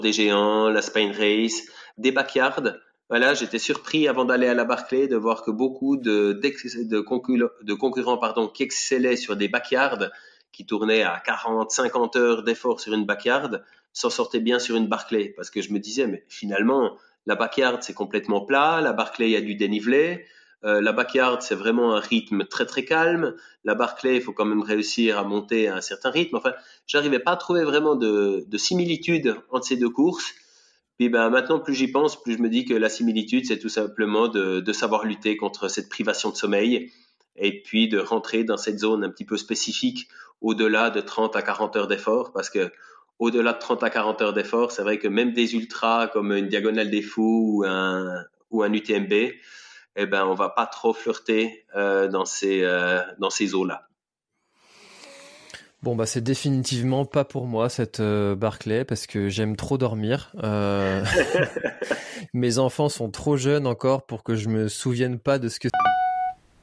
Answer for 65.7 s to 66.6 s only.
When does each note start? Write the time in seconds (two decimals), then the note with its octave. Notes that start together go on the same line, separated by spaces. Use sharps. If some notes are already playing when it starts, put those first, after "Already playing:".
65.74 F#5
65.80 D6
65.85 F#5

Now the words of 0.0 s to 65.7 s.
des Géants, la Spain Race, des backyards. Voilà, j'étais surpris avant d'aller à la Barclay de voir que beaucoup de, de, de concurrents pardon, qui excellaient sur des backyards, qui tournaient à 40, 50 heures d'effort sur une backyard, s'en sortaient bien sur une Barclay. Parce que je me disais, mais finalement, la backyard, c'est complètement plat, la Barclay, il y a du dénivelé, euh, la backyard, c'est vraiment un rythme très très calme. La Barclay, il faut quand même réussir à monter à un certain rythme. Enfin, j'arrivais pas à trouver vraiment de, de similitude entre ces deux courses. Puis ben maintenant, plus j'y pense, plus je me dis que la similitude, c'est tout simplement de, de savoir lutter contre cette privation de sommeil et puis de rentrer dans cette zone un petit peu spécifique au-delà de 30 à 40 heures d'effort parce que au-delà de 30 à 40 heures d'effort, c'est vrai que même des ultras comme une diagonale des fous ou un, ou un UTMB, eh ben on va pas trop flirter euh, dans ces euh, dans ces eaux là. Bon bah c'est définitivement pas pour moi cette euh, Barclay parce que j'aime trop dormir. Euh, mes enfants sont trop jeunes encore pour que je me souvienne pas de ce que